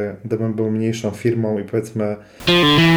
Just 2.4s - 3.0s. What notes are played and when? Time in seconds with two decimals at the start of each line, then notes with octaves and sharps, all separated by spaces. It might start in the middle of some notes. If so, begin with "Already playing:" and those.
2.48 F3
2.63 D3
2.78 E3